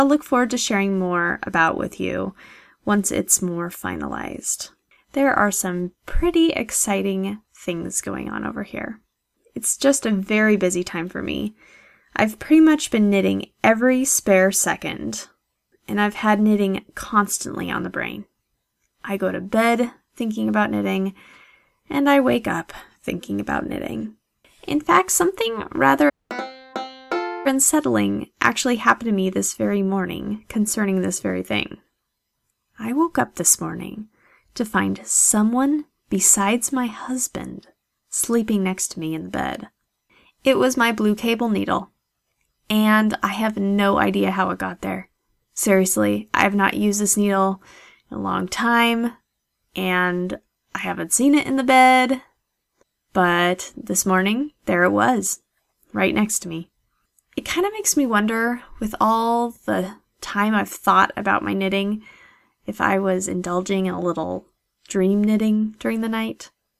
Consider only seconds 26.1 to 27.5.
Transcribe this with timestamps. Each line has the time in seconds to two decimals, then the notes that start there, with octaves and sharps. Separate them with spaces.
26.31 B3
26.39 C4
26.76 C4
27.12 F4 A4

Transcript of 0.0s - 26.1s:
I'll look forward to sharing more about with you once it's more finalized there are some pretty exciting things going on over here. It's just a very busy time for me. I've pretty much been knitting every spare second, and I've had knitting constantly on the brain. I go to bed thinking about knitting, and I wake up thinking about knitting. In fact, something rather